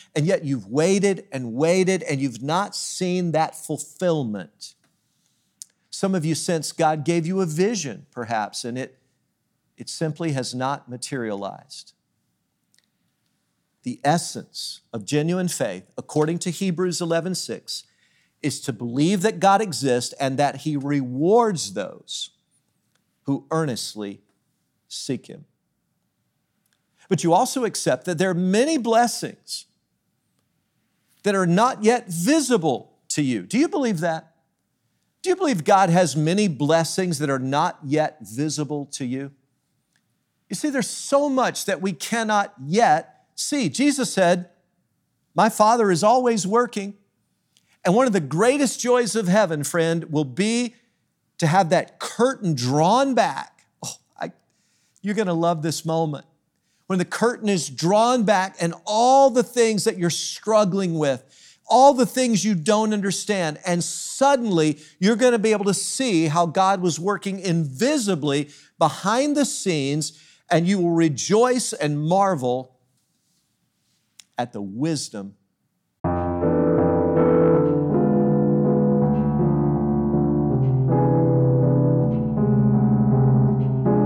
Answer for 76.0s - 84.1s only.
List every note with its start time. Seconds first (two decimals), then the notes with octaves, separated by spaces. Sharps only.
76.04 F2
76.41 E3 B3 D4 A4
76.78 F2
77.16 E3 B3 D4 A4
77.53 D3
77.89 G#3 B3 F4
78.27 D3
78.64 G#3 B3 F4
79.01 D2
79.39 D3 F3
79.75 D2
80.13 D3 F3
80.50 C3
80.88 E3 B3 D4 G#4
81.25 C3
81.62 E3 B3 D4 G#4
81.99 D2
82.37 C3 G#3
82.73 D2
83.11 C3 G#3
83.48 C3
83.85 F3 G#3 D4 G#4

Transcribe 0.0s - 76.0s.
and yet you've waited and waited and you've not seen that fulfillment. Some of you sense God gave you a vision, perhaps, and it, it simply has not materialized. The essence of genuine faith, according to Hebrews 11 6, is to believe that God exists and that He rewards those who earnestly seek Him. But you also accept that there are many blessings that are not yet visible to you. Do you believe that? Do you believe God has many blessings that are not yet visible to you? You see, there's so much that we cannot yet see. Jesus said, My Father is always working. And one of the greatest joys of heaven, friend, will be to have that curtain drawn back. Oh, I, you're going to love this moment. When the curtain is drawn back and all the things that you're struggling with, all the things you don't understand. And suddenly you're going to be able to see how God was working invisibly behind the scenes, and you will rejoice and marvel at the wisdom